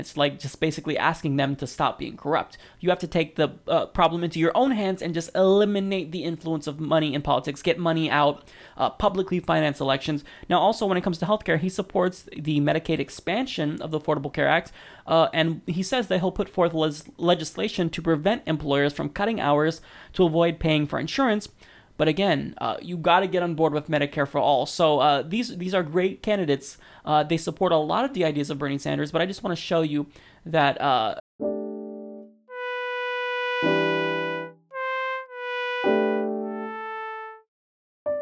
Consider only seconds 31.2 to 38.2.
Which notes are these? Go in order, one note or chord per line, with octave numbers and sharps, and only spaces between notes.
A3 D4 G4 D5
B4
E3 G3 D4 G4
C5
B4
A3 D4 G4
A4
D5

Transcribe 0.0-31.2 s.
It's like just basically asking them to stop being corrupt. You have to take the uh, problem into your own hands and just eliminate the influence of money in politics, get money out, uh, publicly finance elections. Now, also, when it comes to healthcare, he supports the Medicaid expansion of the Affordable Care Act, uh, and he says that he'll put forth les- legislation to prevent employers from cutting hours to avoid paying for insurance. But again, uh, you got to get on board with Medicare for all. So uh, these these are great candidates. Uh, they support a lot of the ideas of Bernie Sanders, but I just want to show you that uh,